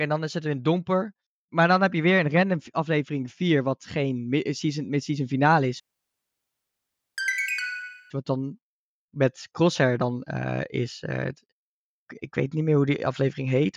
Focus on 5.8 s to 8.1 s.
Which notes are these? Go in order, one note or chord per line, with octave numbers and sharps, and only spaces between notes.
G6
B6
C#7
D#7
F#6